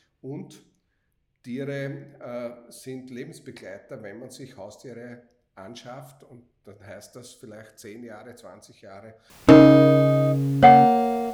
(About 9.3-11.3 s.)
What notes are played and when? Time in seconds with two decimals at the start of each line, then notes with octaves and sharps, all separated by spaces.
9.49 C#3 D#4 A#4
10.63 A#3 C#5 F#5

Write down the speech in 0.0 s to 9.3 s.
Und Tiere äh, sind Lebensbegleiter, wenn man sich Haustiere anschafft und dann heißt das vielleicht 10 Jahre, 20 Jahre,